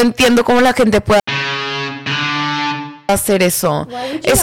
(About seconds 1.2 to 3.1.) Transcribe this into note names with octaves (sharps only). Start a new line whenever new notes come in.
C#3
C#3
D3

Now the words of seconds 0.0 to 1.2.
entiendo cómo la gente puede